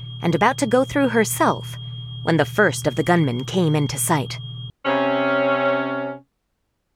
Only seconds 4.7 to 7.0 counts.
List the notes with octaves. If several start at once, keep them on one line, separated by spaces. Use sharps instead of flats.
C3 C#4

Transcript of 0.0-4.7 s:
and about to go through herself when the first of the gunmen came into sight.